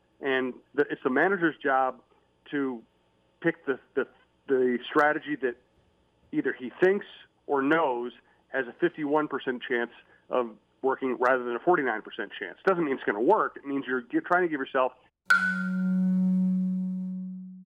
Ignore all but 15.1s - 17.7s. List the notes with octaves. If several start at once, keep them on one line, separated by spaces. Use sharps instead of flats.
F#3 F6 F#6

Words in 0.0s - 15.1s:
and the, it's the manager's job to pick the the the strategy that either he thinks or knows has a 51% chance of working rather than a 49% chance. Doesn't mean it's going to work. It means you're trying to give yourself